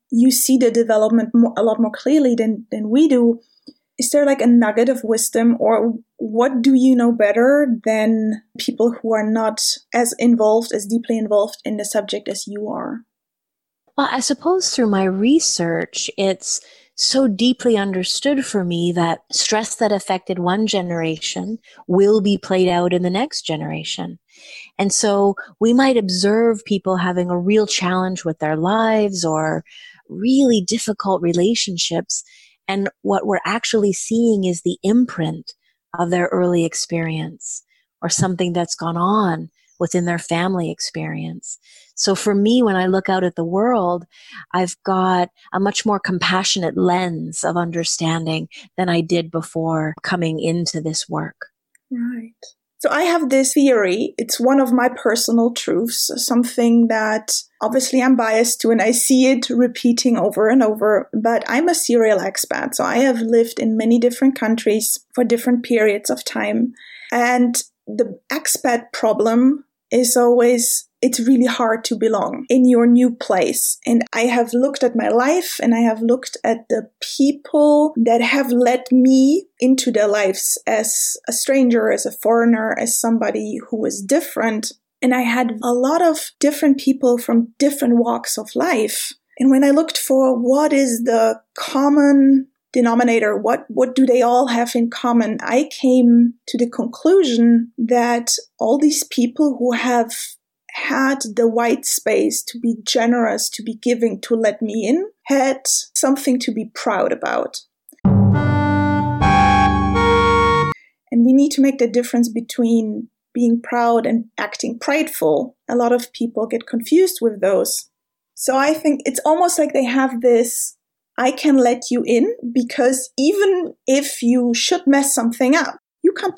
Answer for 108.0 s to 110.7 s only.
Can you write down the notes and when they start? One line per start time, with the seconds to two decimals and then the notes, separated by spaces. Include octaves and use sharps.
108.05 G#2 C#3 G3
108.33 G2 B2 D4
109.21 D2 G2 G5 G#5 C#6
109.95 A#4 C#6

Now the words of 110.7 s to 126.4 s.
And we need to make the difference between being proud and acting prideful. A lot of people get confused with those. So I think it's almost like they have this I can let you in because even if you should mess something up, you can't